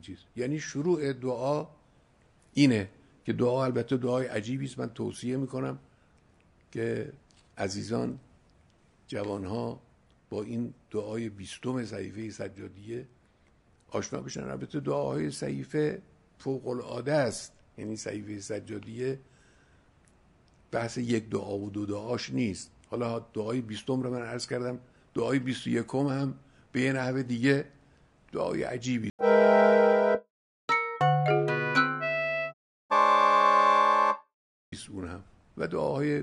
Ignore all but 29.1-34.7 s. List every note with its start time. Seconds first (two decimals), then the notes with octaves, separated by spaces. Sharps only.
29.21 G#3 A#4 B4 E5 G5
30.69 A#4 E6 A#6 C#7
31.01 D3 F#5
31.26 F4 G#4 D#5
31.48 B2 B4
31.75 C4 E6 F#6 D7
32.01 E5
32.91 G#3 D4 C5 C#5 A5 D6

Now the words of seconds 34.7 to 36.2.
است اون هم و دعاهای